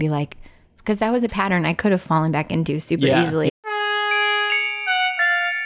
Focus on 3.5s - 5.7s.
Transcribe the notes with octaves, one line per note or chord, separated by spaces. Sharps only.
G#4
D7
C#7 F7
F#5
F5 A6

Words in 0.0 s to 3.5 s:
be like, because that was a pattern I could have fallen back into super Yeah, easily.